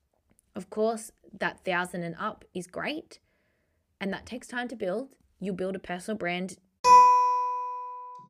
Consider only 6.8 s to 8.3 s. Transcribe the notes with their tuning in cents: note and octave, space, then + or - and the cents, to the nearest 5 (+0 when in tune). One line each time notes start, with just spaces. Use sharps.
B4 +10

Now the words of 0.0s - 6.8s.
Of course, that thousand and up is great, and that takes time to build. You build a personal brand